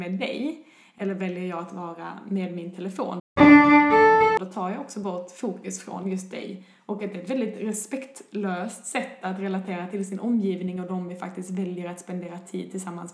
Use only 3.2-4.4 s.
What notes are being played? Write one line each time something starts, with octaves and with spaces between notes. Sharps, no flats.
D4
A4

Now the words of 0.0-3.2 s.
med dig eller väljer jag att vara med min telefon,